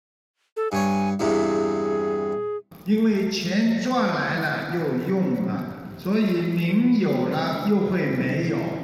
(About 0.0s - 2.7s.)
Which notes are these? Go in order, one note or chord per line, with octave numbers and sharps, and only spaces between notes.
A4
G2 C#5 G#5
E2 G2 C3 G#4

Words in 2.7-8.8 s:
因为钱赚来了又用了，所以名有了又会没有。